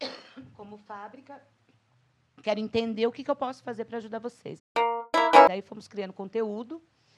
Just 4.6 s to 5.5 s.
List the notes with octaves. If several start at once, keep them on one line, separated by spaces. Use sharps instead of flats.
A#3
A#3 E4
E3 A#3 C#4 E4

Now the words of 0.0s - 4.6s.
Como fábrica, quero entender o que, que eu posso fazer para ajudar vocês.